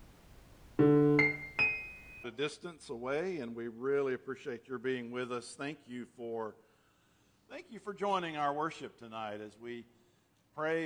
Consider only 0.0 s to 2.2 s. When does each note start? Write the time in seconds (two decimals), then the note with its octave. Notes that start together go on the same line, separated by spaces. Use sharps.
0.79 D3
1.19 C7
1.59 D#7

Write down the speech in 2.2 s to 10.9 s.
a distance away, and we really appreciate your being with us. Thank you for thank you for joining our worship tonight as we pray